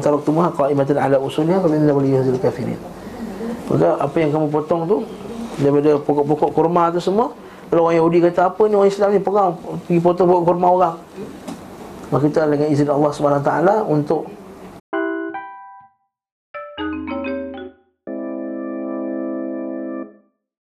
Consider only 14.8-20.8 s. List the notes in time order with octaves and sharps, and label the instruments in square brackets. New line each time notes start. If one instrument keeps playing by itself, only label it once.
[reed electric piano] E4 G4 C6 F#6
G5 B5
[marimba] D5 E6 A6
E2 D#4 G#4 A5 D#6 F#6
C4
A#3 C4 E4 C#5 G5
C4 G4 C#5
F#4 G5
[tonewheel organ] G#3 C4 E4 D5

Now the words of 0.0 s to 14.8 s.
taraktumuha qa'imatan ala usulha fa inna wali yahzil kafirin. Maka apa yang kamu potong tu daripada pokok-pokok kurma tu semua kalau orang Yahudi kata apa ni orang Islam ni? Perang pergi potong pokok kurma orang. Maka kita dengan izin Allah taala untuk